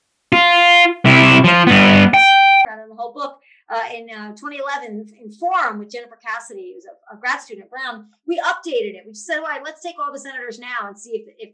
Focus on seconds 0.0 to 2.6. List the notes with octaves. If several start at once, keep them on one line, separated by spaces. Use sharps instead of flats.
F4
C3 E4
F3 F4
G2 B3
G5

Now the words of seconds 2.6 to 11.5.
rather than the whole book. Uh, in uh, 2011, in Forum with Jennifer Cassidy, who's a, a, grad student at Brown, we updated it. We just said, all right, let's take all the senators now and see if, if